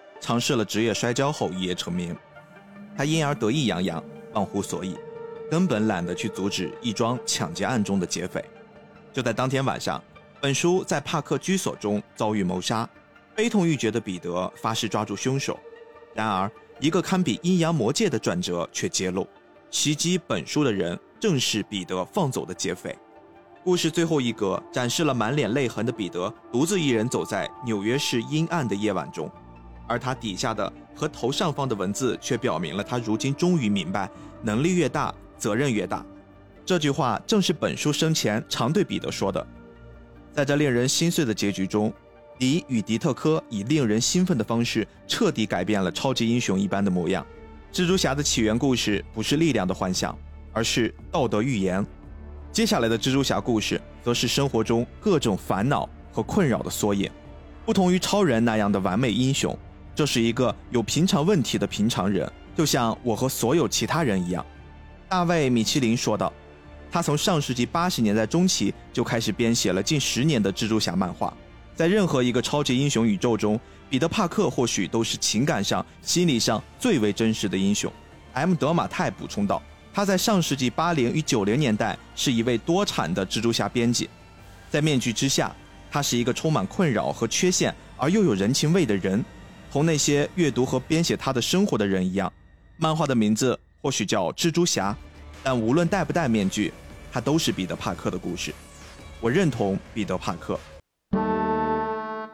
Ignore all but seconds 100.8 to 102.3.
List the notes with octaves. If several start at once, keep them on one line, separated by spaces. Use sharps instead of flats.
D#2 G3 A3 A4